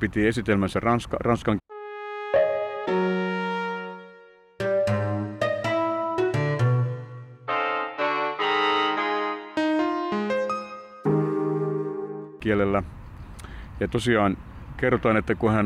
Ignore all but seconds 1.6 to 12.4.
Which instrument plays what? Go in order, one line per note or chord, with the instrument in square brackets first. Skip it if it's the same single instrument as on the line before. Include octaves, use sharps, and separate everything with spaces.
[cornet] G#4
[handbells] C#5 D#5
[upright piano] F#3 [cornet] A#4
[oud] G3
G#2
D#5
E4
F#4
D3
B2
[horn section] C4 C#4 D#4 A4 C5 F5
D3 D4 F#4
G#2 D#3 G#4 A4 A#5 B5
G#3 D#4 F4 G#4
[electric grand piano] D#4
F4
G#3
C5
D#6
[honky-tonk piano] D#3 G#3 [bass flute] G4